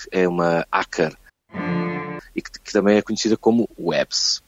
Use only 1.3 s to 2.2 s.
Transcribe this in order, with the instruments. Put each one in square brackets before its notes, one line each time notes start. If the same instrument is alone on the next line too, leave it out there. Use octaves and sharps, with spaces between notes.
[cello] D3 F3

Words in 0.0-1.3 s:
é uma hacker,